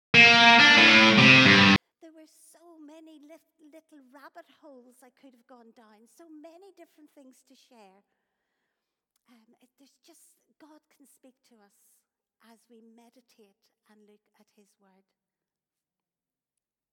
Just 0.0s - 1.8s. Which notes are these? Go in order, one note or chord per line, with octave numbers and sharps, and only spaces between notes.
A#3
D4
A2
C3
G2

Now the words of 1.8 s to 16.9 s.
there were so many little rabbit holes I could have gone down, so many different things to share. Um, it, there's just, God can speak to us as we meditate and look at His Word.